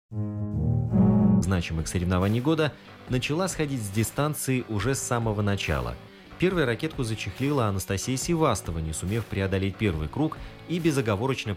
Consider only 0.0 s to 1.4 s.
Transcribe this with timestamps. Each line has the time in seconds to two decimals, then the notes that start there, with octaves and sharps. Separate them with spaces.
0.15 G#2
0.53 D#2 A#2
0.92 G1 A#2 F#3 G#3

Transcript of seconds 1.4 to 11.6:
значимых соревнований года начала сходить с дистанции уже с самого начала. Первую ракетку зачехлила Анастасия Севастова, не сумев преодолеть первый круг и безоговорочно